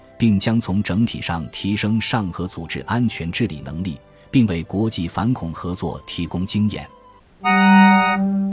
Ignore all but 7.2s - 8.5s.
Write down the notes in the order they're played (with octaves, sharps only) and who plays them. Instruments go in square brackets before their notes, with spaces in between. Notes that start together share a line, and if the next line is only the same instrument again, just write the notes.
[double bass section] G3 [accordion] F#5 A#5 D#6